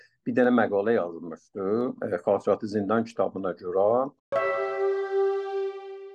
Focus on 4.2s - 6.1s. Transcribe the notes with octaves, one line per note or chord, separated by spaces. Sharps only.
G4 C#5 E5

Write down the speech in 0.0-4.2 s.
bir dənə məqalə yazılmışdı, e, Xatirəti Zindan kitabına görə